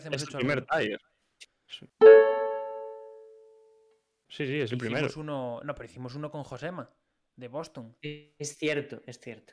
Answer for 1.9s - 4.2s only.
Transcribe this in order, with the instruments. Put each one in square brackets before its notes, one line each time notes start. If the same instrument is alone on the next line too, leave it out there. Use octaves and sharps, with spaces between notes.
[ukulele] A4 C#5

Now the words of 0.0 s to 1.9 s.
hemos Es el hecho primer alguno. tier. Sí,